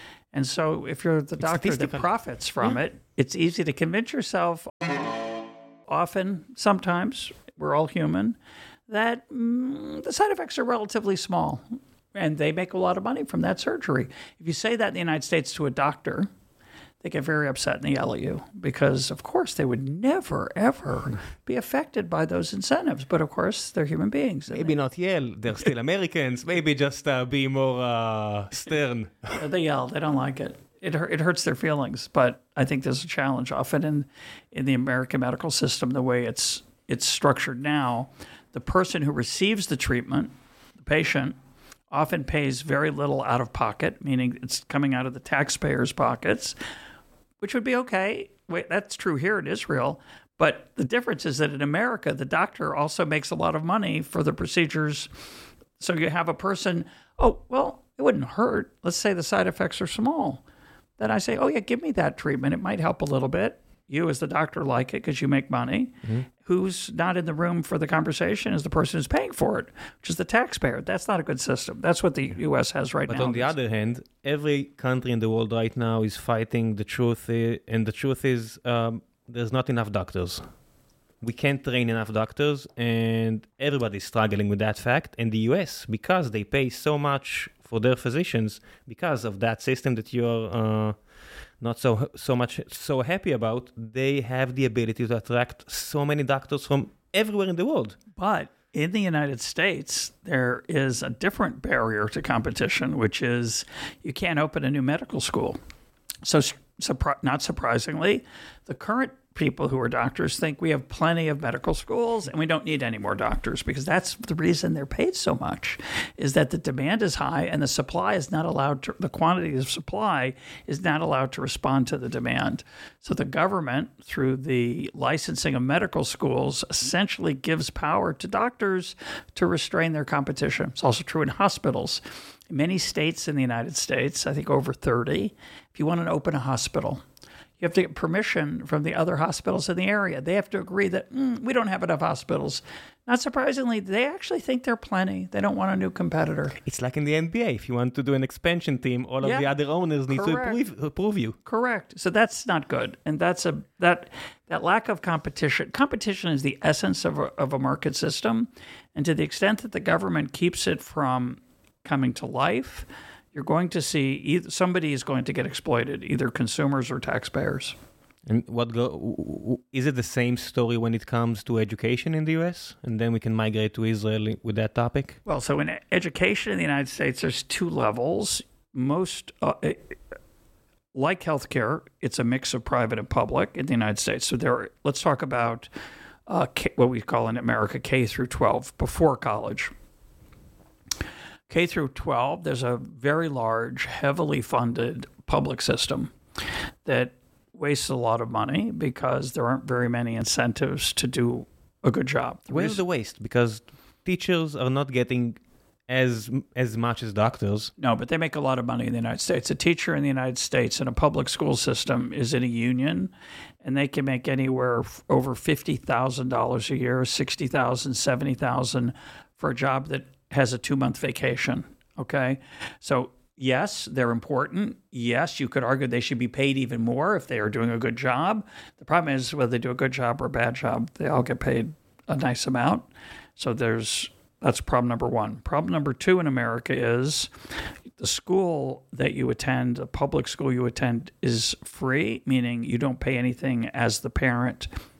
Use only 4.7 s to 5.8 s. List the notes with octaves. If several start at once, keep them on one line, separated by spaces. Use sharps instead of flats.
E3
C#3
F#2
A2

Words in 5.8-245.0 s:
often, sometimes, we're all human, that mm, the side effects are relatively small and they make a lot of money from that surgery. If you say that in the United States to a doctor, they get very upset and they yell at you because, of course, they would never, ever be affected by those incentives. But of course, they're human beings. Maybe not yell, they're still Americans. Maybe just uh, be more uh, stern. they, they yell. They don't like it. It, it hurts their feelings. But I think there's a challenge often in, in the American medical system, the way it's, it's structured now. The person who receives the treatment, the patient, often pays very little out of pocket, meaning it's coming out of the taxpayers' pockets, which would be okay. Wait, that's true here in Israel. But the difference is that in America, the doctor also makes a lot of money for the procedures. So you have a person, oh, well, it wouldn't hurt. Let's say the side effects are small. Then I say, oh, yeah, give me that treatment. It might help a little bit. You, as the doctor, like it because you make money. Who's not in the room for the conversation is the person who's paying for it, which is the taxpayer. That's not a good system. That's what the U.S. has right But now. But on the other hand, every country in the world right now is fighting the truth, and the truth is um, there's not enough doctors. We can't train enough doctors, and everybody's struggling with that fact. And the US, because they pay so much for their physicians, because of that system that you're uh, not so so much so happy about, they have the ability to attract so many doctors from everywhere in the world. But in the United States, there is a different barrier to competition, which is you can't open a new medical school. So, not surprisingly, the current people who are doctors think we have plenty of medical schools and we don't need any more doctors because that's the reason they're paid so much is that the demand is high and the supply is not allowed to the quantity of supply is not allowed to respond to the demand. So the government through the licensing of medical schools essentially gives power to doctors to restrain their competition. It's also true in hospitals. Many states in the united states i think over 30 if you want to open a hospital you have to get permission from the other hospitals in the area. They have to agree that mm, we don't have enough hospitals. Not surprisingly, they actually think there are plenty. They don't want a new competitor. It's like in the NBA. If you want to do an expansion team, all Yeah, of the other owners need to approve, approve you. Correct. So that's not good, and that's a that that lack of competition. Competition is the essence of a, of a market system, and to the extent that the government keeps it from coming to life, you're going to see either somebody is going to get exploited, either consumers or taxpayers. And what go, is it the same story when it comes to education in the US? And then we can migrate to Israel with that topic. Well, so in education in the United States, there's two levels. Most, uh, eh, like healthcare, it's a mix of private and public in the United States. So there, let's talk about uh, K, what we call in America K through 12 before college. K through 12, there's a very large, heavily funded public system that wastes a lot of money because there aren't very many incentives to do a good job. Where's the waste? Because teachers are not getting as as much as doctors. No, but they make a lot of money in the United States. A teacher in the United States in a public school system is in a union, and they can make anywhere f- over fifty thousand dollars a year, sixty thousand, seventy thousand, for a job that has a two month vacation. Okay, so yes, they're important. Yes, you could argue they should be paid even more if they are doing a good job. The problem is whether they do a good job or a bad job, they all get paid a nice amount. So there's that's problem number one. Problem number two in America is the school that you attend, the public school you attend, is free, meaning you don't pay anything as the parent